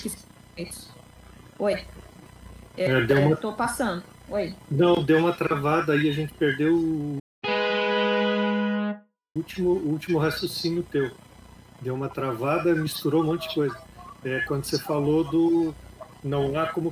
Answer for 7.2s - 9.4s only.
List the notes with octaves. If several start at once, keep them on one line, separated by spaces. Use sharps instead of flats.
G#3 G#4 B4 B5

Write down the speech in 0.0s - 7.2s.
que isso. Oi. É, É, uma- Tô passando. Oi. Não, deu uma travada aí, a gente perdeu o